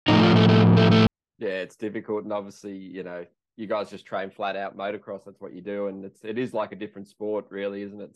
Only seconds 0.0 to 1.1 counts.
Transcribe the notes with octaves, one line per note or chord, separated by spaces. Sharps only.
A2 F3 A3 D#4
F4
A3
A3
A3
A3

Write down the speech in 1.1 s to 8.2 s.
Yeah, it's difficult, and obviously, you know, you guys just train flat out motocross. That's what you do, and it's it is like a different sport, really, isn't it?